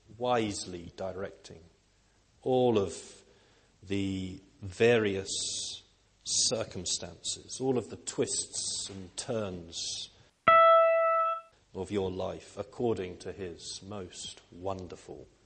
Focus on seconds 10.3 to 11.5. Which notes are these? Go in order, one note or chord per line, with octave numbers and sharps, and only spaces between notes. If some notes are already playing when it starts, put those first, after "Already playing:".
E5